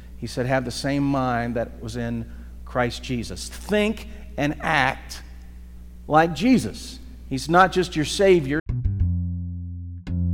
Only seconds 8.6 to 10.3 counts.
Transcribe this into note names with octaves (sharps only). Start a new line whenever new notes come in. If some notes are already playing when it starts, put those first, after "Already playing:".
B2
G2
F2
F2